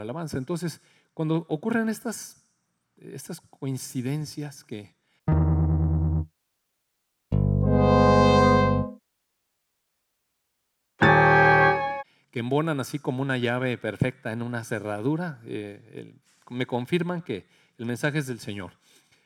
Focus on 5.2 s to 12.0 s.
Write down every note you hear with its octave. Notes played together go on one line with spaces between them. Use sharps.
E2 D#3
G1
G#3 B3 C5
D#1 G4 C#5 G#5 A6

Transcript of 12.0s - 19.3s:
que embonan así como una llave perfecta en una cerradura, eh, me confirman que el mensaje es del Señor.